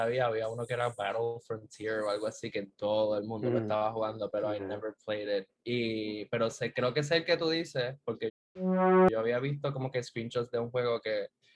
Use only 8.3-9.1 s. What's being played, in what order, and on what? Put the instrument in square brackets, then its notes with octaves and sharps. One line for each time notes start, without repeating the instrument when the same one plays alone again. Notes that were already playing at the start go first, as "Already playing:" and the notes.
[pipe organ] F#3